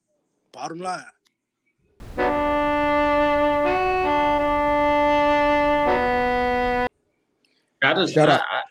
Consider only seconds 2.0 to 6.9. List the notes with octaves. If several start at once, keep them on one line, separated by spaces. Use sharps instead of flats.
F#3 B3 D4
F#4
D4
D4
F#3 B3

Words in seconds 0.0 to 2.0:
Bottom line,